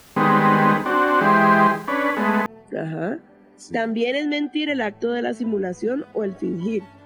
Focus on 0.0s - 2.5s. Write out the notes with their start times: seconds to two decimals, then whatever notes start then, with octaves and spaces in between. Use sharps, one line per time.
0.16 D#3 G3 G#3 B3 C4
0.86 C4 D4 F#4
1.21 E3 G#3 G4 C5
1.88 C#4 D4 B4
2.17 G#3 A3 B3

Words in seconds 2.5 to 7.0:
Ajá. sí. También es mentir el acto de la simulación o el fingir.